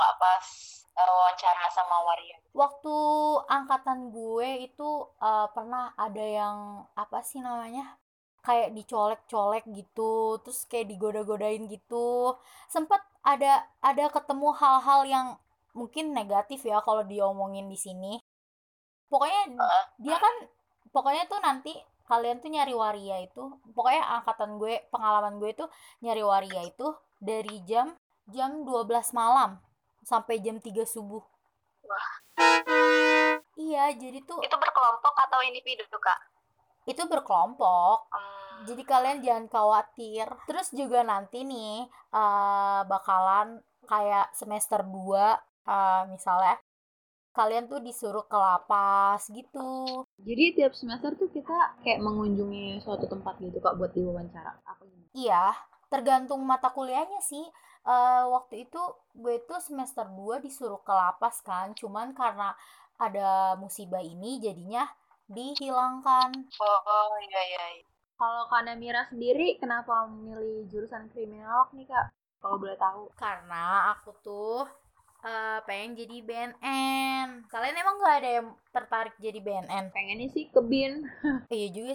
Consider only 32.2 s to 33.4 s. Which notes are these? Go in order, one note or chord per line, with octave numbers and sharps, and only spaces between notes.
E4 A#4 B4 G#5 A#5
D#4 B4